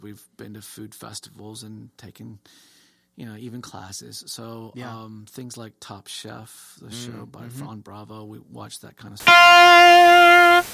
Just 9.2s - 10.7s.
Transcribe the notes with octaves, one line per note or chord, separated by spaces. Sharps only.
F4